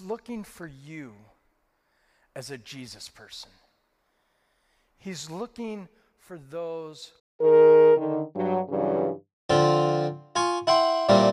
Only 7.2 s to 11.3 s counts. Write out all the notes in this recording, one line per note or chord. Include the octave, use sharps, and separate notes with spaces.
D#3 G#4 A#4
D3 D#3
G2 F#3
G2 C#3 E3 F#3 G3
D3 F3 C4 F4
F4 G#5 C#6
E4 F#5 G5 C6
A#2 E3 G3 A#3 C4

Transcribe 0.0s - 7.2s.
looking for you as a Jesus person. He's looking for those